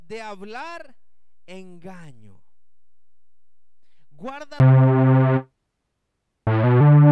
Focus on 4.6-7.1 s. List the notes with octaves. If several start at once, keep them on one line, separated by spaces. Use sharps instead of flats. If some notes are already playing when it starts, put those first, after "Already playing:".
Already playing: C3
A2
B2
D3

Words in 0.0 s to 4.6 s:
de hablar engaño. Guarda